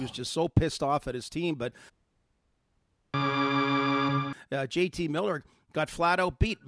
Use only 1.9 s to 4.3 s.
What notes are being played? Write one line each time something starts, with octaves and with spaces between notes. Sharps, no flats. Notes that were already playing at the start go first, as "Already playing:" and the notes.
C#3 D6